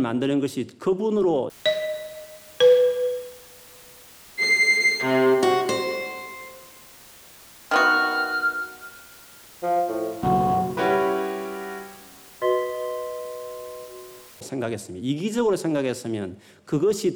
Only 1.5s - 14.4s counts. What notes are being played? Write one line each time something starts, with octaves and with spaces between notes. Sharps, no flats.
D#5
B4
C7
C3
F#4
C5
D#3 B3 F#4 F6
F3
A2
F#1 B1 F#4
G3 C#4 E4 F#4 G4 B4
F#4 B4 D#5 C6 B6 G7